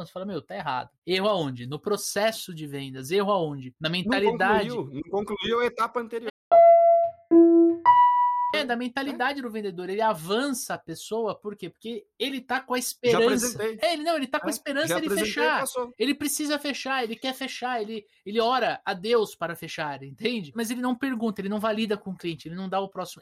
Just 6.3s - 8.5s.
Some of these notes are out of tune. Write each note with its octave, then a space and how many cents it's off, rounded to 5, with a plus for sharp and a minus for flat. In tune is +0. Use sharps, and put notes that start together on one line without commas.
E5 +45
E4 +30
B5 -15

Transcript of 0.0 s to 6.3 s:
Você fala, meu, tá errado. Erro aonde? No processo de vendas. Erro aonde? Na mentalidade. Não concluiu, não concluiu a etapa anterior.